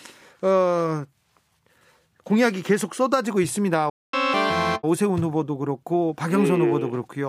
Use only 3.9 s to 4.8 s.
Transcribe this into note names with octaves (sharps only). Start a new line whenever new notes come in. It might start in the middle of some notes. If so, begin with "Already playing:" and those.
C4 C#4 E6
G3 A3 D4 G5 C6
F2 E3